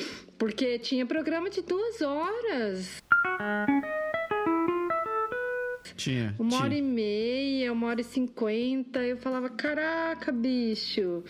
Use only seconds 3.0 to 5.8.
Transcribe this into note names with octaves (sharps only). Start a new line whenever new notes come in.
F6
F#4
G#3
C#4
D#5
E5
G#4
E4
F4
E5
A4
B4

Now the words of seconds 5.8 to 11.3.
Tinha. Uma tinha. hora e meia, uma hora e cinquenta. Eu falava, caraca, bicho.